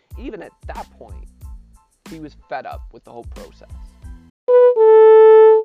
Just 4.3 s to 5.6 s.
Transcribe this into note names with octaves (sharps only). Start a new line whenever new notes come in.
B4
A4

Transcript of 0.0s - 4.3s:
even at that point, he was fed up with the whole process.